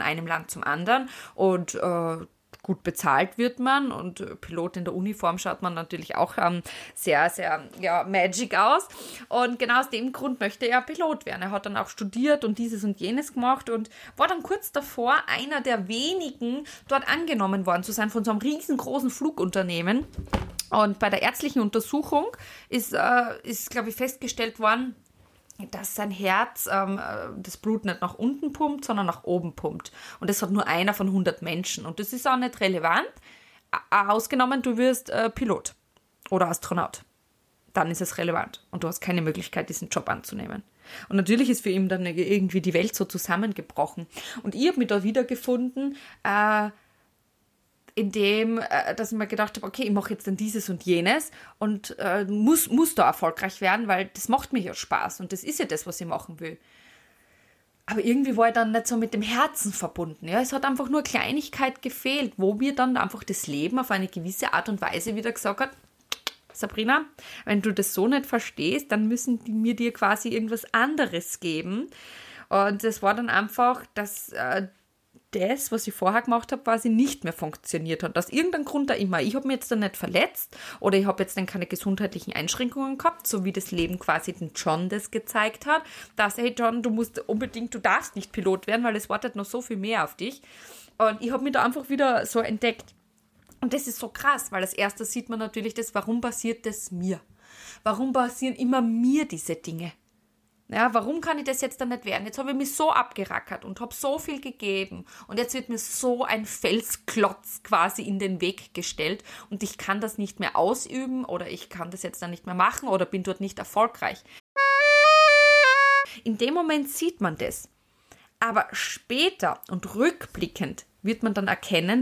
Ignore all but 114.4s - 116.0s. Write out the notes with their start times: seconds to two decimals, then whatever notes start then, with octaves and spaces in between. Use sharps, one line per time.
114.57 C#5
114.80 D5
115.04 D#5
115.28 D5
115.64 C5
115.75 C#5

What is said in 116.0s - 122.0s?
In dem Moment sieht man das. Aber später und rückblickend wird man dann erkennen,